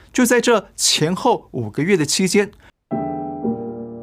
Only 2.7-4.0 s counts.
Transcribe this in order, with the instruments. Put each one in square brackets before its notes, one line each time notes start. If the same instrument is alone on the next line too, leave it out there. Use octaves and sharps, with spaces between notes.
[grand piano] E2 D3 G3 E5 G5
A#2 G3 A#3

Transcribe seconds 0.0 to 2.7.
就在这前后五个月的期间。